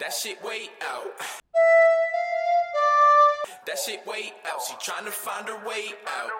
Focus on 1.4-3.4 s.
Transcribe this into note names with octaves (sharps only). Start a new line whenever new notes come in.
E5
F5
D5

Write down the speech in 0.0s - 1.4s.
That shit way out.